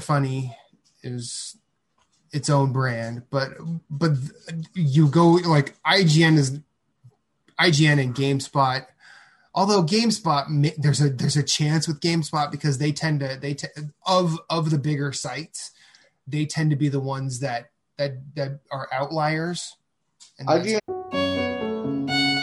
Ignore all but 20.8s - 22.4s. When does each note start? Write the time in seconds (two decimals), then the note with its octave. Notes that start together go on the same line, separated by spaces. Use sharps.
20.88 F#4
21.12 F#2 C#5
21.36 B3
21.61 A3
21.84 C#3
22.08 C#3 F#5